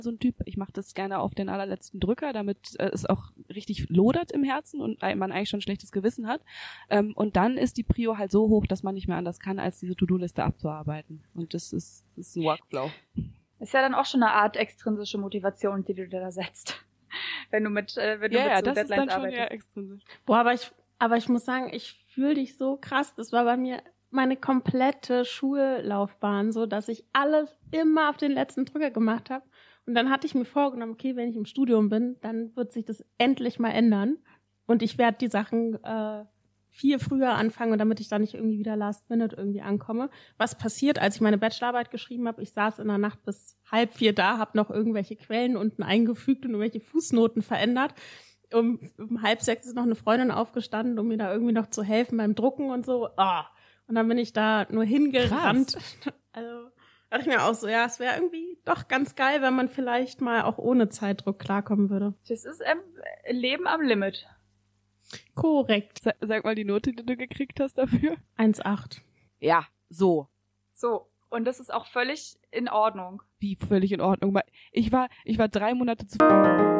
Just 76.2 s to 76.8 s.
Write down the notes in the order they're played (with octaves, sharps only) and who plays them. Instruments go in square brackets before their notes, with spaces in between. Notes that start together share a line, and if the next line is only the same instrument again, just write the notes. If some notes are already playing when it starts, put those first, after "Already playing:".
Already playing: [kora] A#3 D#4 F4
G3
F3
G#3